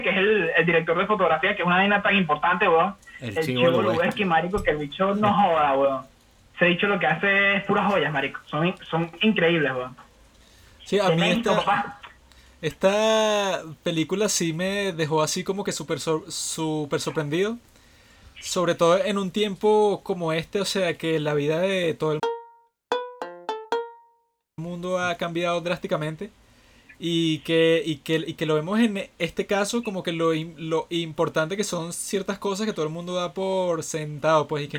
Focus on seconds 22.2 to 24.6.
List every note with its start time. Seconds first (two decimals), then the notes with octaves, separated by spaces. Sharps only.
22.23 A#4
22.92 B4
23.22 F3
23.49 A4
23.72 A#4